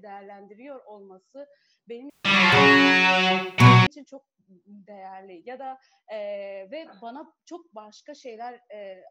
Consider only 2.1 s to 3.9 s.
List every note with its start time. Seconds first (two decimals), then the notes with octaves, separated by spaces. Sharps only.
2.25 G3
2.34 F#3
2.42 F3
2.50 C#3 F#3
3.60 B2 F#3